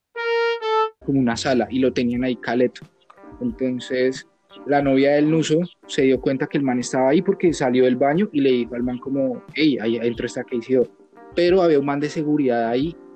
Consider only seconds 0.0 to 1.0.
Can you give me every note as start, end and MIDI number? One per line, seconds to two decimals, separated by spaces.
0.17 0.54 70
0.62 0.85 69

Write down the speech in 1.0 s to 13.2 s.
como una sala y lo tenían ahí caleto. Entonces, la novia del Nuso se dio cuenta que el man estaba ahí porque salió del baño y le dijo al man como, hey, ahí adentro está Casey pero había un man de seguridad ahí